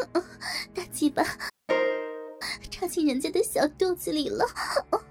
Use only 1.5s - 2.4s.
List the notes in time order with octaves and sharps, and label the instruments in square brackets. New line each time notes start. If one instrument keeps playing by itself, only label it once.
[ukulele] D#4 A#4 C5